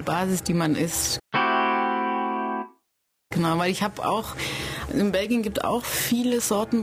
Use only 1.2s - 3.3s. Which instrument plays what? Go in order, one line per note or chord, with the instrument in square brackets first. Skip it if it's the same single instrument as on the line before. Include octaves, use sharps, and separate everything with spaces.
[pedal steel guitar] A3 C4 E4 F#4 G4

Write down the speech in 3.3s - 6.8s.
genau. Weil ich habe auch, in Belgien gibt auch viele Sorten